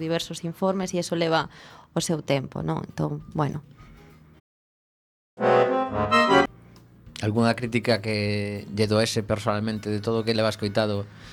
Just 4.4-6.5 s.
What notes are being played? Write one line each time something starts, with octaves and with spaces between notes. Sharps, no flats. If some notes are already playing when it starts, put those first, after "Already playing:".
B2 F#3 G#3 A3 B3 C4
C4
D2 G#2
A#3 D#5 C6 E6
D#2 C#3 F#3 C#4 G4 B5